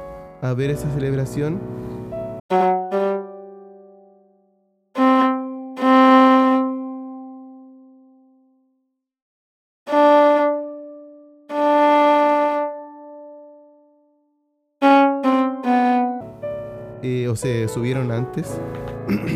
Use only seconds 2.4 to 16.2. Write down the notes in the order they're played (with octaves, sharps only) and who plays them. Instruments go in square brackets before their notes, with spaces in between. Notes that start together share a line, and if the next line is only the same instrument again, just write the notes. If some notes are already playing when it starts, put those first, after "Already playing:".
[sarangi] F#3
G3
C4
C4
D4
D4
C#4
C4
B3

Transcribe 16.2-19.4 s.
eh, o se subieron antes